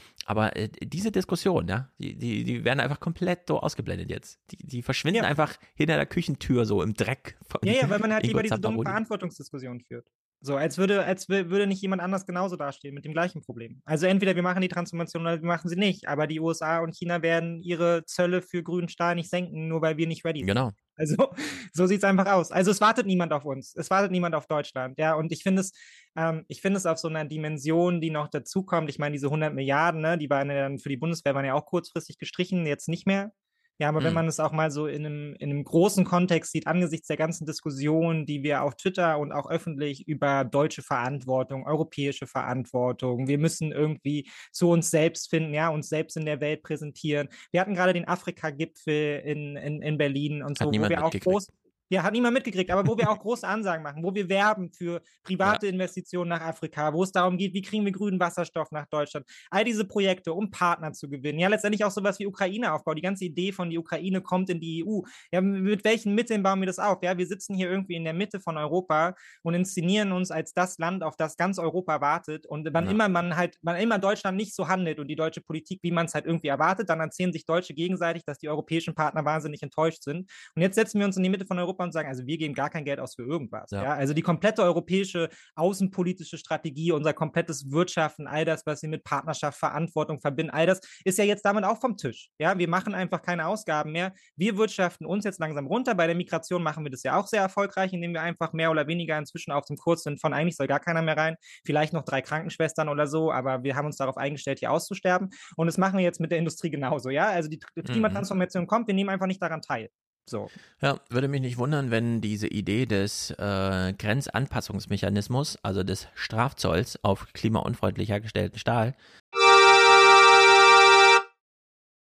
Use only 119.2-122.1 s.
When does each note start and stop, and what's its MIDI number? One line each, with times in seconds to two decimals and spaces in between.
119.35 121.17 67
119.35 121.17 70
119.35 121.17 86
119.35 121.17 88